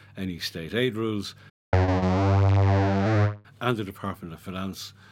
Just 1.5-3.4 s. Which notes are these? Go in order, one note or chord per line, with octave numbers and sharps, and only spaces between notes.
F#2
F#2
F#2
G2
A2
G#2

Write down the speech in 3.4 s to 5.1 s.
and the Department of Finance